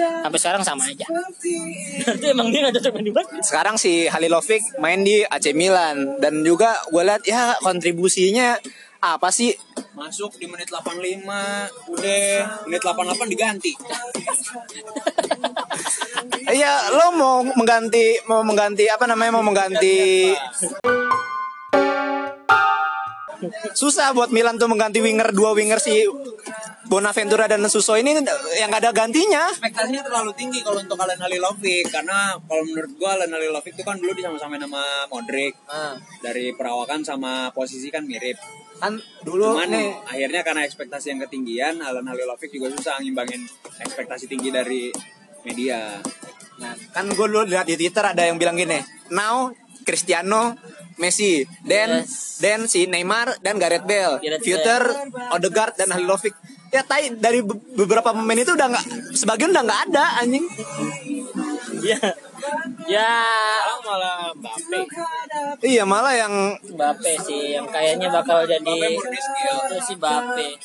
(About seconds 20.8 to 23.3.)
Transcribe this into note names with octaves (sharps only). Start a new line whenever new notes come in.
B3 D6 F#6
C6
C#4 G4 D5
G5 A5 D6 D#6 F6 G6